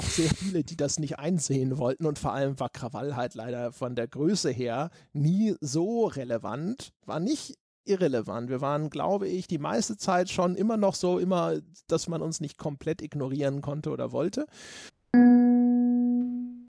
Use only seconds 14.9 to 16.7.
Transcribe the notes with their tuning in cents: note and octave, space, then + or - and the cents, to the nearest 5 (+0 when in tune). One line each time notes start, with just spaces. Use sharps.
B3 -25